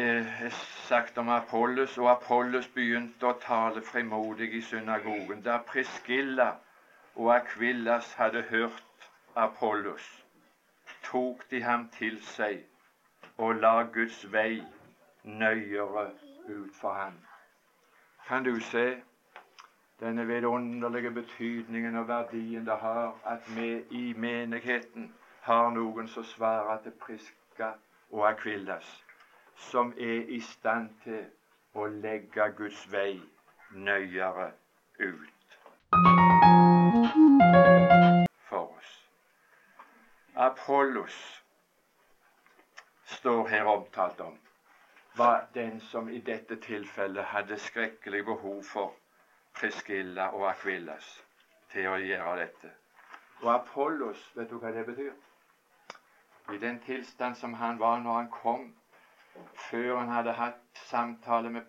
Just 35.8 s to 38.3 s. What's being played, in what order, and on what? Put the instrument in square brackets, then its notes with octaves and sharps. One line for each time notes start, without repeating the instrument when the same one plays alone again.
[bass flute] F3 [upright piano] D#6
[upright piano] C#6
A#5
A#5
[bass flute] F3 [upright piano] G#5
[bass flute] A#3
D#4
C#4
[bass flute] F3 [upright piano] F5
[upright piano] C#5
[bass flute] F3 [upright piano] C#5
[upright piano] C#5
[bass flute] F3 [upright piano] F5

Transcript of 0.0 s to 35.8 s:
er sagt om Apollos, og Apollos begynte å tale frimodig i synagogen. Da Priskilla og Akvillas hadde hørt Apollos, tok de ham til seg og la Guds vei nøyere ut for ham. Kan du se denne vidunderlige betydningen og verdien det har at vi i menigheten har noen som svarer til Priska og Akvillas, som er i stand til å legge Guds vei nøyere ut